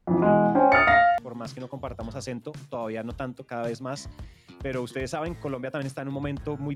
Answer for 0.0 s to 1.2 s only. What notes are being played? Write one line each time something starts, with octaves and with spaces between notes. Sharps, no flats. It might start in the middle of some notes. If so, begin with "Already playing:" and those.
F2 E3
B2 E3 G#3
C#4 C5 G5
D#6 F6 A6 C#7
F5 A#6